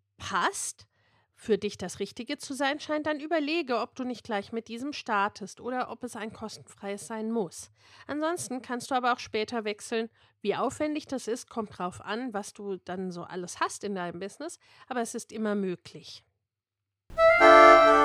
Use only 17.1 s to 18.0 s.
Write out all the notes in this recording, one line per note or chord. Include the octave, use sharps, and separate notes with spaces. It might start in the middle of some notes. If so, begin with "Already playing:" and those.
E5
F5
D4 F4 A4 E5 G5
D4 A4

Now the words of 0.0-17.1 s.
passt, für dich das Richtige zu sein scheint, dann überlege, ob du nicht gleich mit diesem startest oder ob es ein kostenfreies sein muss. Ansonsten kannst du aber auch später wechseln. Wie aufwendig das ist, kommt drauf an, was du dann so alles hast in deinem Business, aber es ist immer möglich.